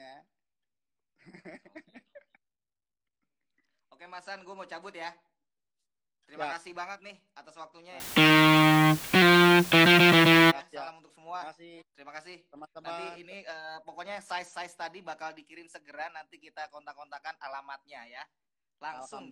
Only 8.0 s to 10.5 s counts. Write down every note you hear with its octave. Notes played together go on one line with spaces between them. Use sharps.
D#3
F#3
F3
E3
F3
F3
E3
E3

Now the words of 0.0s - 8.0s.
ya. Oke, Masan, gue mau cabut ya. Terima Ya. kasih banget nih atas waktunya ya.